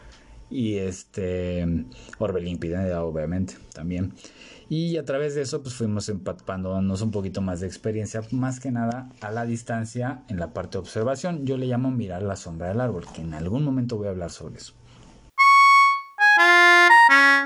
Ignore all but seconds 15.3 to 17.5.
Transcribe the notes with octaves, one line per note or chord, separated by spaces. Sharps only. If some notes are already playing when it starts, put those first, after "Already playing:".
C#6
G#5
F4
A#5
C#4